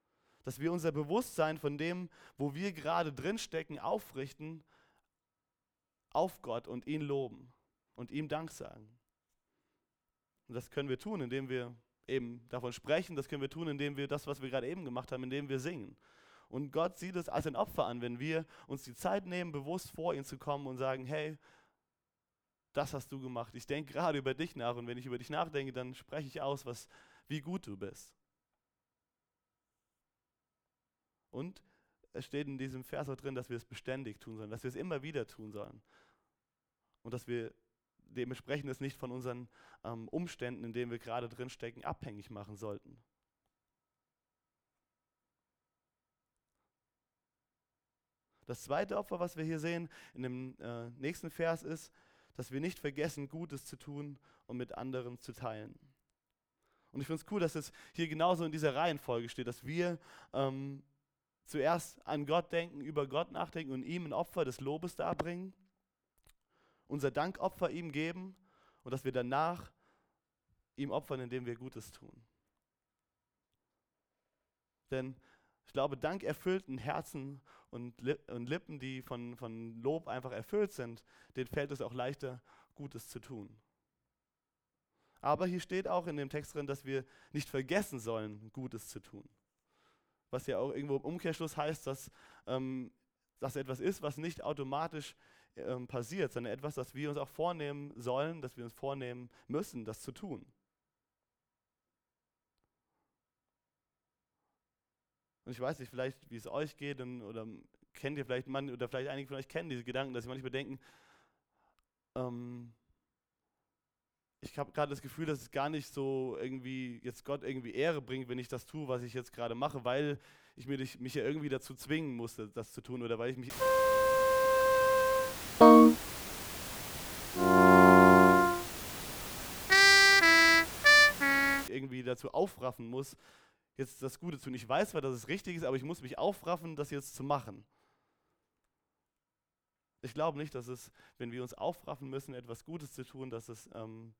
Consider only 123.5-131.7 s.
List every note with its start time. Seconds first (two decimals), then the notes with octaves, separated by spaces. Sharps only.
123.61 C5
125.61 A#3 D#4 C#6
127.35 F#2 F4
129.71 G4
130.22 E4
130.85 D5
131.21 C#4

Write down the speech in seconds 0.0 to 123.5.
Dass wir unser Bewusstsein von dem, wo wir gerade drinstecken, aufrichten auf Gott und ihn loben und ihm Dank sagen. Und das können wir tun, indem wir eben davon sprechen, das können wir tun, indem wir das, was wir gerade eben gemacht haben, indem wir singen. Und Gott sieht es als ein Opfer an, wenn wir uns die Zeit nehmen, bewusst vor ihn zu kommen und sagen, hey, das hast du gemacht. Ich denke gerade über dich nach und wenn ich über dich nachdenke, dann spreche ich aus, was, wie gut du bist. Und es steht in diesem Vers auch drin, dass wir es beständig tun sollen, dass wir es immer wieder tun sollen. Und dass wir dementsprechend es nicht von unseren ähm, Umständen, in denen wir gerade drin stecken, abhängig machen sollten. Das zweite Opfer, was wir hier sehen, in dem äh, nächsten Vers ist, dass wir nicht vergessen, Gutes zu tun und mit anderen zu teilen. Und ich finde es cool, dass es hier genauso in dieser Reihenfolge steht, dass wir ähm, zuerst an Gott denken, über Gott nachdenken und ihm ein Opfer des Lobes darbringen, unser Dankopfer ihm geben und dass wir danach ihm opfern, indem wir Gutes tun. Denn Ich glaube, dank erfüllten Herzen und, Lippen, die von, von Lob einfach erfüllt sind, denen fällt es auch leichter, Gutes zu tun. Aber hier steht auch in dem Text drin, dass wir nicht vergessen sollen, Gutes zu tun. Was ja auch irgendwo im Umkehrschluss heißt, dass ähm, das etwas ist, was nicht automatisch ähm, passiert, sondern etwas, das wir uns auch vornehmen sollen, dass wir uns vornehmen müssen, das zu tun. Und ich weiß nicht, vielleicht, wie es euch geht, und, oder kennt ihr vielleicht, man, oder vielleicht einige von euch kennen diese Gedanken, dass sie manchmal denken, ähm, ich habe gerade das Gefühl, dass es gar nicht so irgendwie jetzt Gott irgendwie Ehre bringt, wenn ich das tue, was ich jetzt gerade mache, weil ich mich, mich ja irgendwie dazu zwingen musste, das zu tun oder weil ich mich